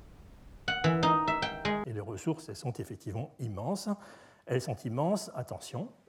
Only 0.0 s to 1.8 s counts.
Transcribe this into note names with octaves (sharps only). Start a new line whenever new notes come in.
F#5
E3
D#4
E5
G5
G#3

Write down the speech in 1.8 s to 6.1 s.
Et les ressources, elles sont effectivement immenses. Elles sont immenses, attention,